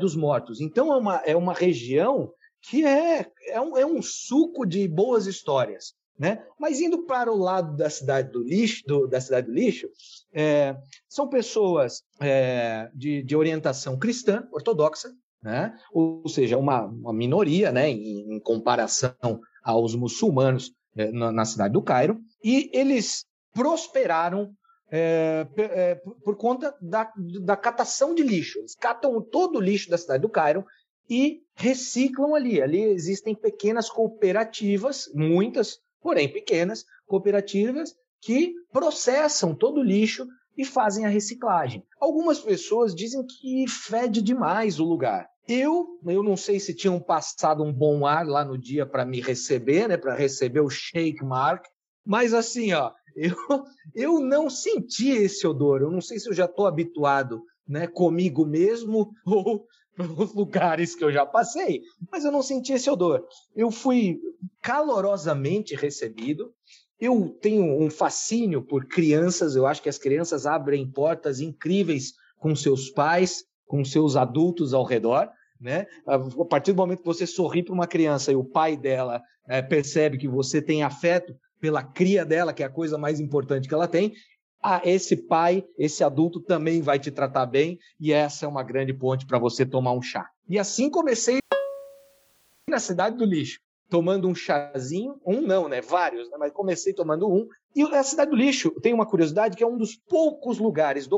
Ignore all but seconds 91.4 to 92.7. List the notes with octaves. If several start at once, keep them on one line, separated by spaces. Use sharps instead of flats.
C#5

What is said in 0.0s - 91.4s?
dos Mortos. Então é uma, é uma região que é, é, um, é um suco de boas histórias. Né? Mas indo para o lado da cidade do lixo, do, da cidade do lixo, é, são pessoas é, de, de, orientação cristã, ortodoxa, né? ou seja, uma, uma minoria né? em, em comparação aos muçulmanos é, na, na, cidade do Cairo, e eles prosperaram é, é, por conta da, da catação de lixo. Eles catam todo o lixo da cidade do Cairo e reciclam ali. Ali existem pequenas cooperativas, muitas, porém pequenas, cooperativas que processam todo o lixo e fazem a reciclagem. Algumas pessoas dizem que fede demais o lugar. Eu, eu não sei se tinham passado um bom ar lá no dia para me receber, né, para receber o shake mark, mas assim, ó, eu, eu não senti esse odor. Eu não sei se eu já estou habituado, né, comigo mesmo ou nos lugares que eu já passei, mas eu não senti esse odor. Eu fui calorosamente recebido. Eu tenho um fascínio por crianças, eu acho que as crianças abrem portas incríveis com seus pais, com seus adultos ao redor. Né? A partir do momento que você sorri para uma criança e o pai dela é, percebe que você tem afeto pela cria dela, que é a coisa mais importante que ela tem, ah, esse pai, esse adulto também vai te tratar bem, e essa é uma grande ponte para você tomar um chá. E assim comecei